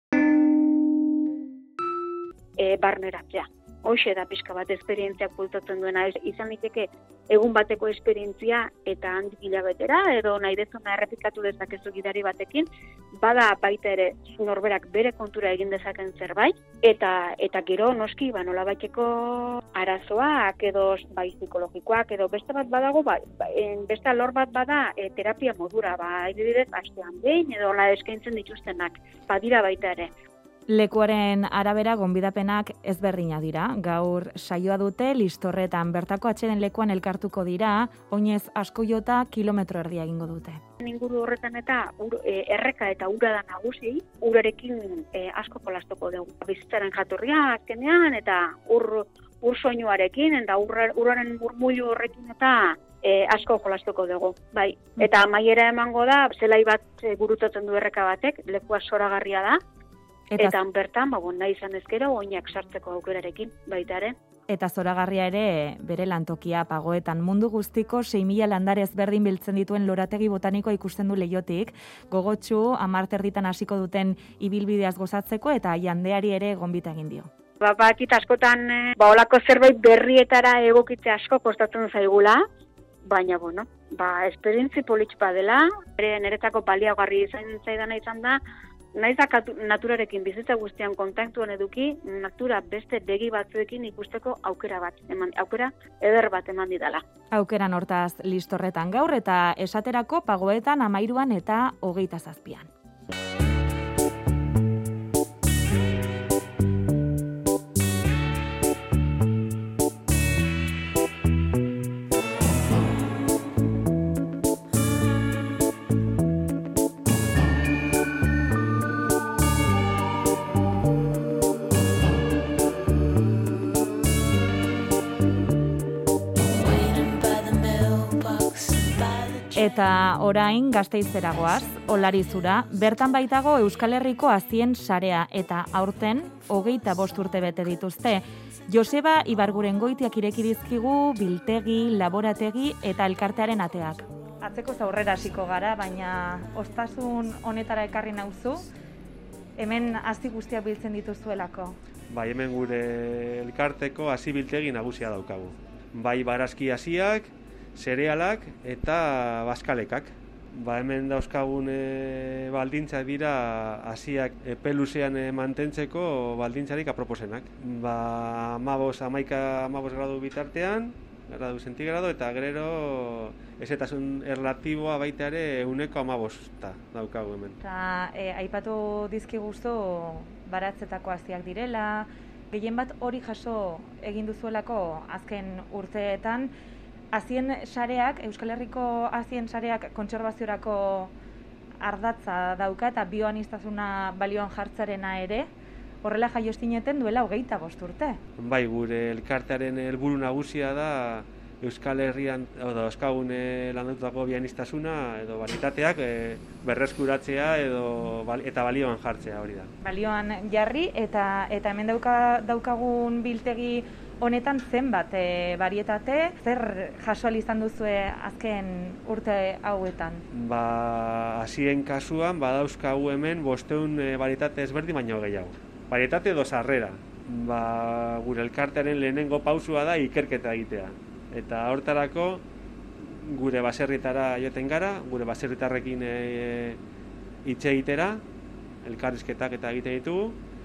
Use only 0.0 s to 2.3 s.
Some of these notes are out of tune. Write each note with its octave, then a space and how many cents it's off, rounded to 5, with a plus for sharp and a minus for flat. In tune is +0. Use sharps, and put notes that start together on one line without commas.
C4 +0 D#4 -40
F4 +0 E6 +0